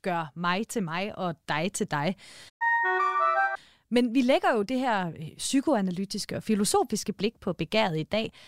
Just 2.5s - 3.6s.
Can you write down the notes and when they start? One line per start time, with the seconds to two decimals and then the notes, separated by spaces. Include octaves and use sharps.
2.61 A#5
2.84 F#4
2.99 D6
3.20 E5
3.36 G5